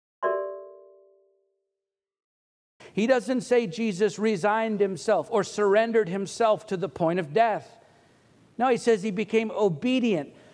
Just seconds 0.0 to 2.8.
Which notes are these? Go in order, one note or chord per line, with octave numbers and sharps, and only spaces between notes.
G4 A4 A#4 D5 E5 C6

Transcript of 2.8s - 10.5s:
He doesn't say Jesus resigned himself or surrendered himself to the point of death. No, he says he became obedient